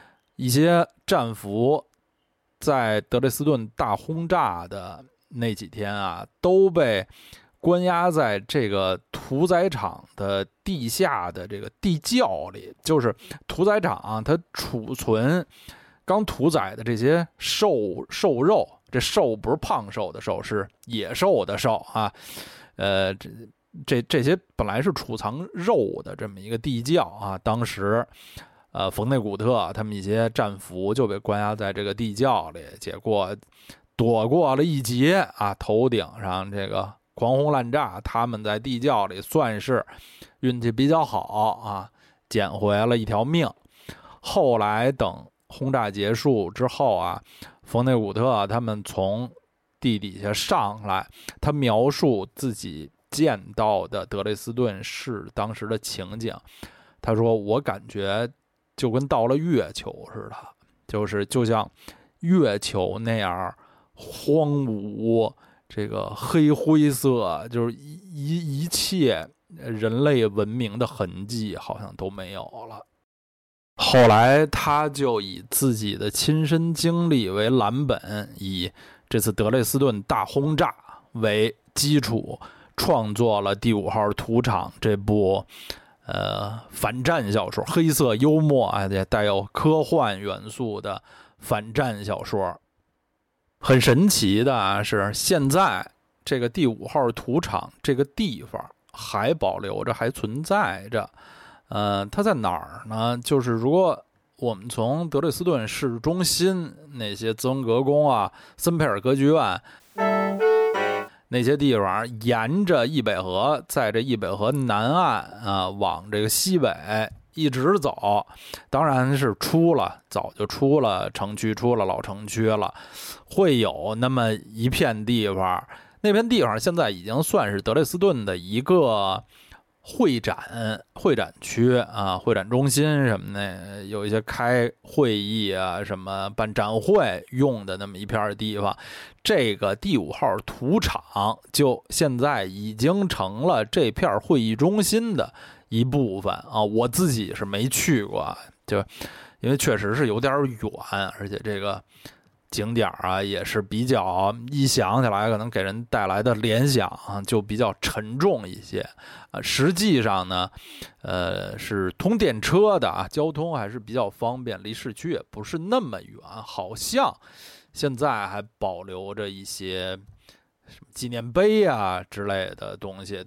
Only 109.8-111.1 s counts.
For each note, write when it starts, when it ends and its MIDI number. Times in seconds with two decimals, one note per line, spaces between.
109.98 110.29 46
109.98 110.36 55
109.98 110.29 69
109.98 110.29 76
110.39 110.67 57
110.39 110.67 66
110.39 110.72 69
110.75 110.98 44
110.75 110.98 55
110.75 110.98 66